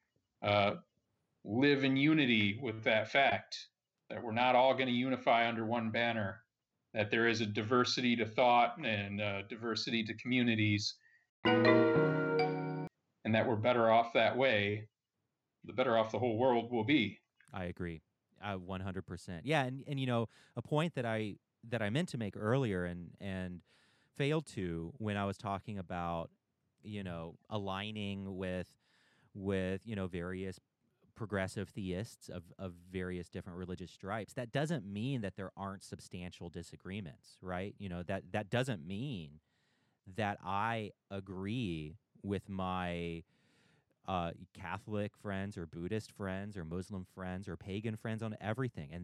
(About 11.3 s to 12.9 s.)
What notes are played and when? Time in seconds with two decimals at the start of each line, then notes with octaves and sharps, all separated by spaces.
11.45 A#2 G#3 D#4 E4 B4 F#5
11.65 E4 G4 A#4 D#5
11.95 D#3 F#3 C#4
12.39 F#5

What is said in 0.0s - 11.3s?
uh, live in unity with that fact that we're not all going to unify under one banner, that there is a diversity to thought and uh, diversity to communities,